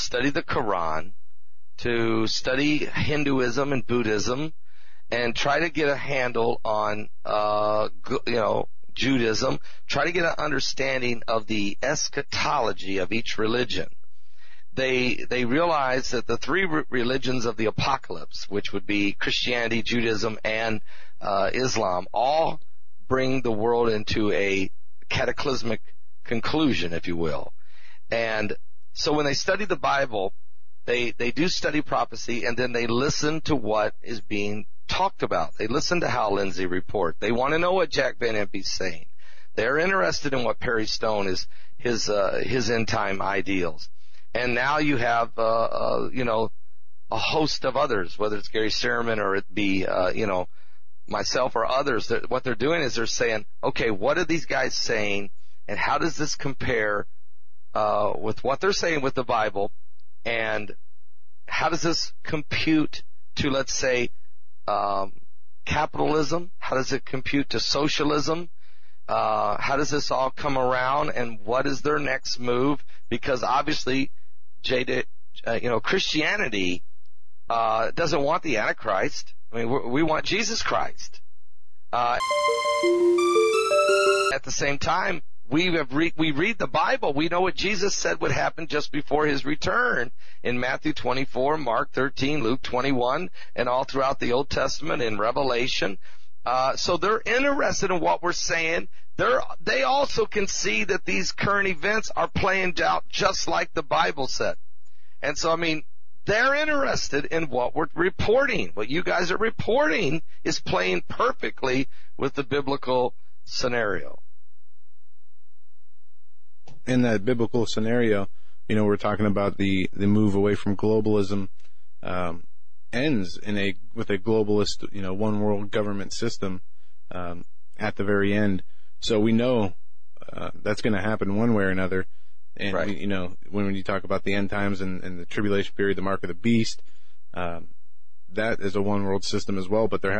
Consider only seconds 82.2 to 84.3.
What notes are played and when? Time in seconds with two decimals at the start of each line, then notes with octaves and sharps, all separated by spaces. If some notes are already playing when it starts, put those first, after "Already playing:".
Already playing: C6
82.31 D5
82.48 A#4
82.65 D5
82.83 F4
83.00 F4
83.18 F4 D6
83.35 A4
83.53 G4 E6
83.71 D5
83.88 G4 F6
84.06 G4